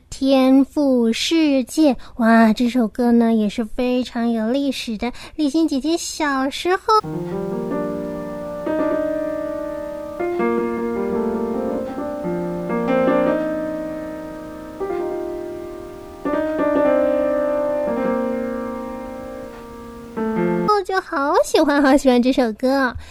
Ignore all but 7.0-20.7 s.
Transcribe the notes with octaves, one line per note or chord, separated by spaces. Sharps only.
D#3
F3
G3
A#3
D4
D#4
D4
D#4
F4
A#3
A#3
A#3
G3
A#3
A3
A#3
C4
D4
C4
C4
D4
F3
A#3
C4
D4
D#4
G4
F4
D#4
F4
D4
D#4
D4
D4
C4
A#3
C4
A#3
A3
F3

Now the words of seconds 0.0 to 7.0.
《天赋世界》。哇，这首歌呢也是非常有历史的。丽欣姐姐小时候